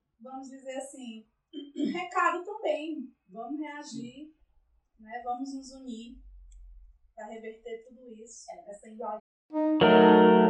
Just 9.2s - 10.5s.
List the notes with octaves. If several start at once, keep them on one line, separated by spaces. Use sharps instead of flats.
D#4
F#3 A3 D#4 A#4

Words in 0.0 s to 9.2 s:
vamos dizer assim, um recado também. Vamos reagir, né? vamos nos unir para reverter tudo isso, essa invasão.